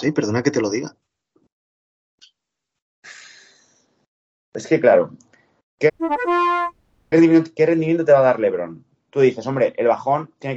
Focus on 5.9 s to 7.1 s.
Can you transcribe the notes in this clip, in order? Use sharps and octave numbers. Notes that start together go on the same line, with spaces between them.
E4
D4
B4
F4